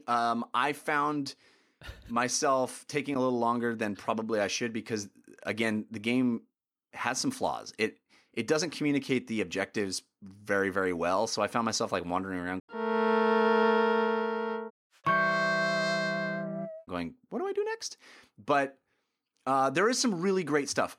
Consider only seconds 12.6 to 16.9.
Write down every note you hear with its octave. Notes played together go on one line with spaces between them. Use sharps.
A3 A#4
E3 G3 C5 E5 C#6 G6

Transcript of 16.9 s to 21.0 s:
going, "What do I do next?" But uh, there is some really great stuff.